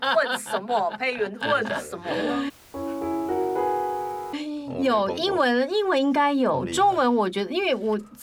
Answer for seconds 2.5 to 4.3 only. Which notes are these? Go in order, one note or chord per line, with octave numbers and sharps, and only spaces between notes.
C#4 E4
E4 G#4
F#4 A#4
G#4 B4